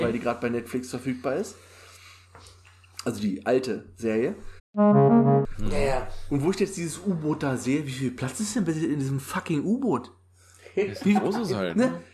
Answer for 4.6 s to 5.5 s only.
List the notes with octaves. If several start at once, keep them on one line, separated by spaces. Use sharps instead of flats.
G#3
C#3
A#3
C#3